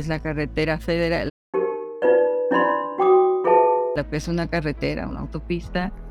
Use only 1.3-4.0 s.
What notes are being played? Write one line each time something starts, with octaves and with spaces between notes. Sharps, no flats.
D#4 G4 A#4
D#4 F4 B4 D5
D4 E4 D5 B5 C6
F#4 G5 D6 D#6
F4 G#4 A4 B4 E5 A5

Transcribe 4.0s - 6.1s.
lo que es una carretera, una autopista,